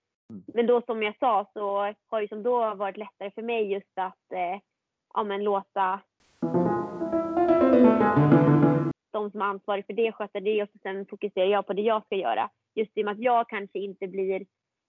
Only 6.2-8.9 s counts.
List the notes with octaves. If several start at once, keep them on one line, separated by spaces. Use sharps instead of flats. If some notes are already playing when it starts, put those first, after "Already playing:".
E3
F3
G#3
E4
E4
F4
E4
C4
B3
A3
G#3
D3
E3
D3
E3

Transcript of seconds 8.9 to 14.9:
de som är ansvariga för det sköta det och sen fokuserar jag på det jag ska göra. Just i och med att jag kanske inte blir,